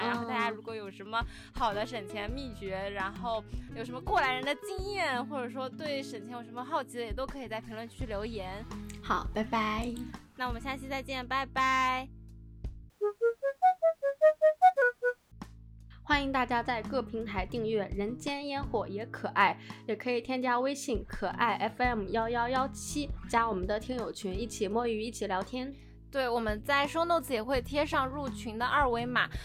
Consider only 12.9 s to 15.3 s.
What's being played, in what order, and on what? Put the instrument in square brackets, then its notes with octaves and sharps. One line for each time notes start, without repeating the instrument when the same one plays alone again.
[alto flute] G#4
A#4
C#5
F#5
E5
C#5
D#5
D#5
F#5
C#5
B4
B4